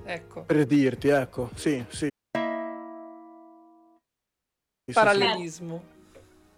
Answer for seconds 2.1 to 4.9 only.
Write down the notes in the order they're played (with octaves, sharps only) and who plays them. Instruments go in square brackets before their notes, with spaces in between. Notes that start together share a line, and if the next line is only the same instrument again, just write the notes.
[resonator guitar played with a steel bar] A#3 E4 D#5 E5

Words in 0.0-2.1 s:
Ecco. Per dirti, ecco, sì, sì.